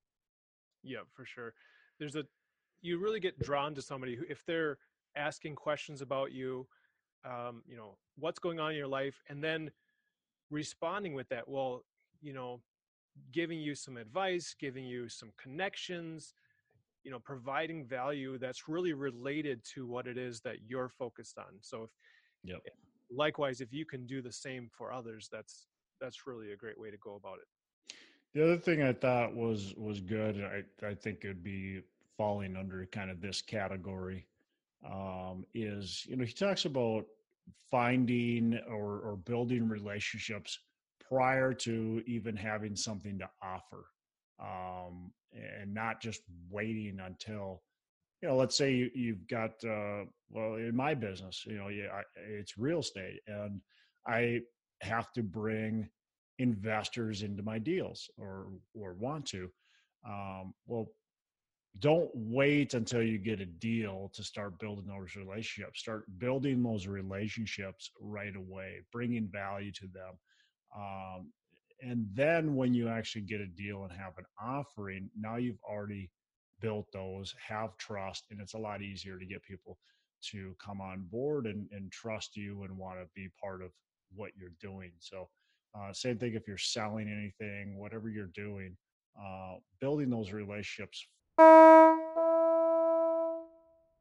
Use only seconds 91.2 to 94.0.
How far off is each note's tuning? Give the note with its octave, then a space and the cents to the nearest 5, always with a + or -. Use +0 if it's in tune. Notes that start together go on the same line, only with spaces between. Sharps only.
E4 -45
E4 -10